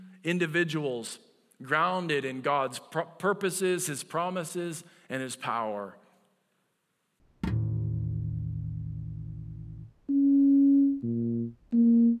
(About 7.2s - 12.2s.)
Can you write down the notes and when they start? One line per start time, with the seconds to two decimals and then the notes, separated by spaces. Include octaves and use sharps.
7.43 A1 D#2
10.09 C#4
11.03 A#2
11.73 A#3